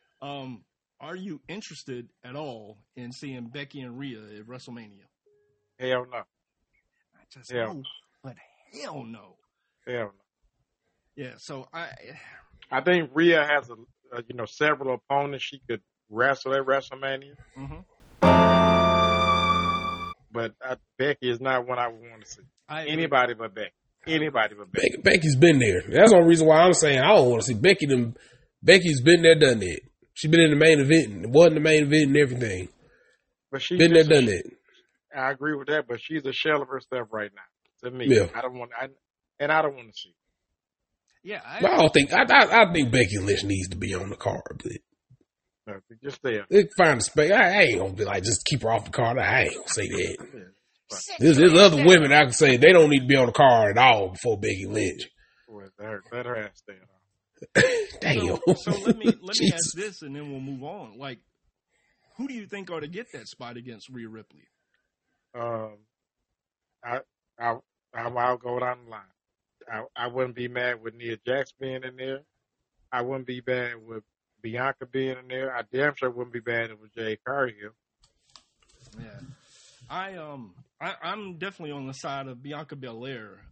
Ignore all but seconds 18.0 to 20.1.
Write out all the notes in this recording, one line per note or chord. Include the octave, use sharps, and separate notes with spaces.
F2 F#3 G#3 A3 D6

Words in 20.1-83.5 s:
but I, Becky is not one I would want to see. I Anybody but Becky. Anybody but Becky. Becky, Becky's been there. That's the only reason why I'm saying I don't want to see Becky. Them, Becky's been there, done that. She been in the main event, and wasn't the main event and everything. But she's Been there, just- done that. I agree with that, but she's a shell of herself right now. To me, Yeah. I don't want. I, and I don't want to see. Yeah, But I I, don't think I, I, I think Becky Lynch needs to be on the card, but No, just there. they find a space. I, I ain't gonna be like just keep her off the card. I ain't gonna say that. Yeah. There's, there's other women I can say they don't need to be on the card at all before Becky Lynch. Well, let her, let her ass stay at home. Damn. So, so let me let me Jesus. ask this, and then we'll move on. Like, who do you think ought to get that spot against Rhea Ripley? Um, I, I, I, I'll go down the line. I, I wouldn't be mad with Nia Jax being in there. I wouldn't be bad with Bianca being in there. I damn sure wouldn't be bad with Jay Cargill. Yeah, I um, I, I'm definitely on the side of Bianca Belair.